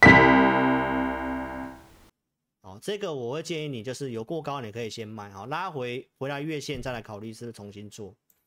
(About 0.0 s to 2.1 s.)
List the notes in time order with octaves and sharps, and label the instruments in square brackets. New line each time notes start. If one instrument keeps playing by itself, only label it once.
[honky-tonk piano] C2 B6